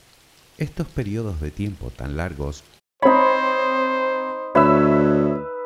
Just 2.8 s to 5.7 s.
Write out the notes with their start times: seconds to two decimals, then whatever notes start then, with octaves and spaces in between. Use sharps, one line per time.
3.02 C4 D#4 C5 C#5 B5
4.55 D2 B4 C#5 E5 E6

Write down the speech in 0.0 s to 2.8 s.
Estos periodos de tiempo tan largos